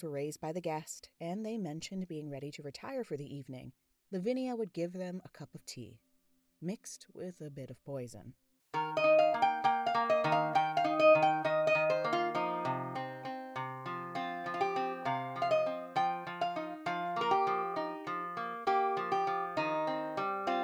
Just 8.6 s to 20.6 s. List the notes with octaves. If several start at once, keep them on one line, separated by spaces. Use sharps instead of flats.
D#3 A#4
D#5
D#4
F5
A#3
G5
A#3 G5
F5
A#3
D#5
D#3 D#5
F5
D#3 G5
F5
D#4
D#5
D#3
G5
D#3 D#5
D#5
D#3
C5
A#3
F4
F3 D#4
C3
C4
C4
C3
F3
C4 F4
F3
F4
G4
C4
C3 F5
F3
F5
D#5
C4
F3 G5
F3
F5
D#4
F3 F5
A#3 A#4
G4
F3
D#4
F3
A#3
A#3 G4
F3
G4
F3
D#3 D#4
C4
G3
C4 F4